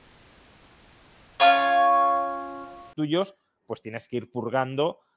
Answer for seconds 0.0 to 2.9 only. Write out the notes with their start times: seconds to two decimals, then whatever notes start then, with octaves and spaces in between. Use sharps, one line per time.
1.40 C#4 D4 F4 C#5